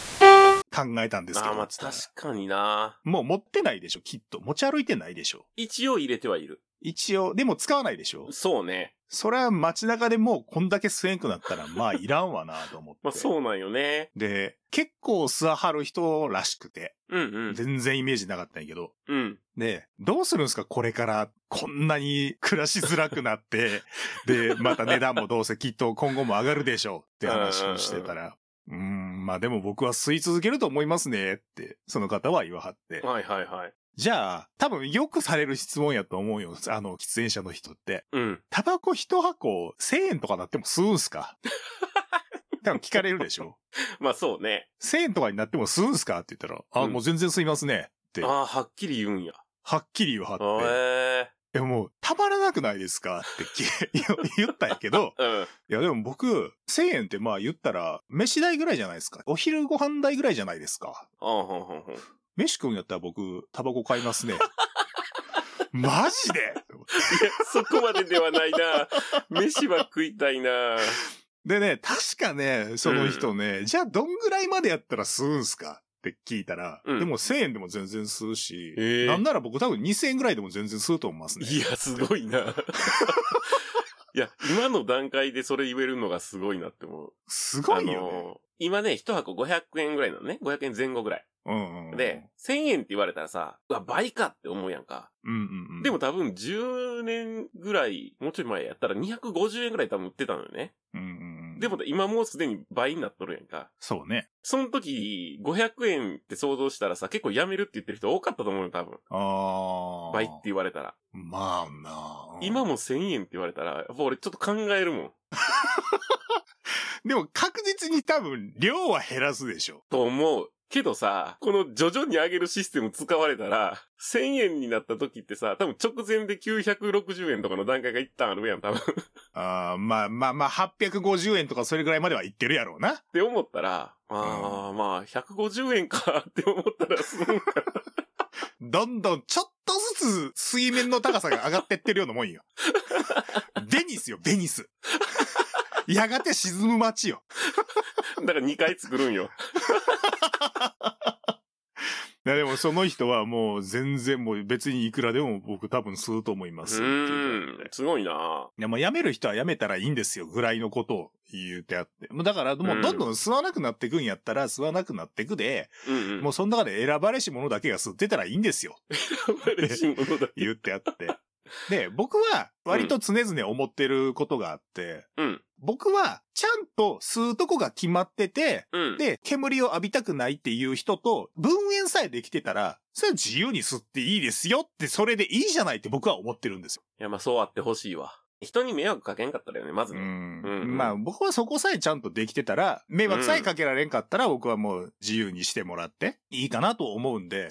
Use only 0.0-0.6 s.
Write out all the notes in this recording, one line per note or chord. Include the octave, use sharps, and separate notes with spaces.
G4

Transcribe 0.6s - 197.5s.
考えたんですけど。あーまあ確かになもう持ってないでしょ、きっと。持ち歩いてないでしょ。一応入れてはいる。一応、でも使わないでしょ。そうね。それは街中でもうこんだけ吸えんくなったら、まあいらんわなと思って。まあそうなんよね。で、結構吸わはる人らしくて、うんうん。全然イメージなかったんやけど。うん。で、どうするんですか？これからこんなに暮らしづらくなって、で、また値段もどうせきっと今後も上がるでしょうって話をしてたら、うーん、まあでも僕は吸い続けると思いますねって、その方は言わはって。はいはいはい。じゃあ、多分よくされる質問やと思うよ。あの、喫煙者の人って。うん。タバコ一箱1000円とかなっても吸うんすか？多分聞かれるでしょまあそうね。?1000 円とかになっても吸うんすか？って言ったら、あ、うんもう全然吸いますね。って、はああ、はっきり言うんや。っきり言わはって。へえ。いやもう、たまらなくないですか？ってき言ったんやけど、うん。いやでも僕、1000円ってまあ言ったら、飯代ぐらいじゃないですか。お昼ご飯代ぐらいじゃないですか。ああ、ほんほんほん。飯食うんやったら僕、タバコ買いますね。マジで？いや、そこまでではないな。飯は食いたいな。でね、確かね、その人ね、じゃあどんぐらいまでやったら吸うんすかって聞いたら、うんでも1000円でも全然吸うし、へえなんなら僕多分2000円ぐらいでも全然吸うと思いますね。いや、すごいな。いや、今の段階でそれ言えるのがすごいなって思う。すごいよね。今ね、一箱500円ぐらいなのね。500円前後ぐらい。うんうん、で、1000円って言われたらさ、うわ、倍かって思うやんか。うんうんうん、でも多分10年ぐらい、もうちょい前やったら250円ぐらい多分売ってたのよね。うんうんうん、でも今もうすでに倍になっとるやんか。そうね。その時、500円って想像したらさ、結構やめるって言ってる人多かったと思うよ、多分。ああ。倍って言われたら。まあなあ、うん今も1000円って言われたら、やっぱ俺ちょっと考えるもん。でも確実に多分量は減らすでしょ。と思う。けどさ、この徐々に上げるシステム使われたら、1000円になった時ってさ、多分直前で960円とかの段階が一旦あるやん、多分。っ ああ、まあまあまあ、850円とかそれぐらいまではいってるやろうな。て思ったら、ああ、まあ、150円かって思ったら、す。どんどんちょっとずつ水面の高さが上がってってるようなもんよ。ベニスよ、ベニス。やがて沈む街よ。だから2回作るんよ。いやでもその人はもう全然もう別にいくらでも僕多分吸うと思いまうすって言ってーん。すごいないやもう辞める人は辞めたらいいんですよぐらいのことを言ってあって。だからもうどんどん吸わなくなってくんやったら吸わなくなってくで、うんうん。もうその中で選ばれし者だけが吸ってたらいいんですよ。嬉しいものだ。言ってあって。で、僕は割と常々思ってることがあって、うん。僕はちゃんと吸うとこが決まってて、うん。で、煙を浴びたくないっていう人と分煙さえできてたら、それは自由に吸っていいですよって、それでいいじゃないって僕は思ってるんですよ。いや、まあそうあってほしいわ。人に迷惑かけんかったらよね、まずね。うん。うんまあ僕はそこさえちゃんとできてたら、迷惑さえかけられんかったら僕はもう自由にしてもらっていいかなと思うんで。